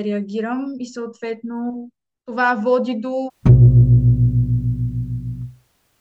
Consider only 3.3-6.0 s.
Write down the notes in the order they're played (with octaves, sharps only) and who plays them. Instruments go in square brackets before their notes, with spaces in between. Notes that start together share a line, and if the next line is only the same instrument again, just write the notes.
[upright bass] A#1 B2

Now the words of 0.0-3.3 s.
реагирам и съответно това води до